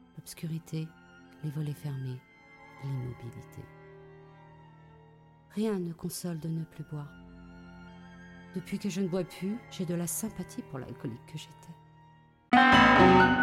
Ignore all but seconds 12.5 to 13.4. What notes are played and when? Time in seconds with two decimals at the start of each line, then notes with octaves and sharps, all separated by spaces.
12.53 B3 F#5 G5
12.72 A1 B5 F#7
12.96 E2 C3 F#3
13.20 F#6